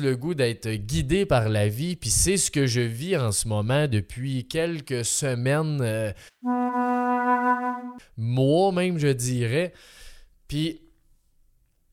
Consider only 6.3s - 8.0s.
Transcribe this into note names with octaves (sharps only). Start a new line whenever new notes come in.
B3
B3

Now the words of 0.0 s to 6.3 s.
le goût d'être guidé par la vie, puis c'est ce que je vis en ce moment depuis quelques semaines, euh,